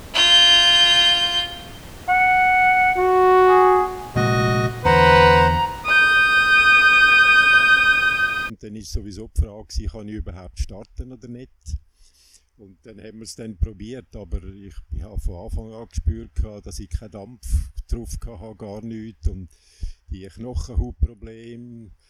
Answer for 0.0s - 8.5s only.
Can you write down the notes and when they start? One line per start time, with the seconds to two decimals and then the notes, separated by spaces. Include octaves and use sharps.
0.14 F4 G6
2.09 F#5
2.97 F#4
3.47 G#4
4.16 F1 A#2 G#3 F#4 D#5
4.85 E2 D3 B4 C5 F#5 A#5
5.86 D#6 G6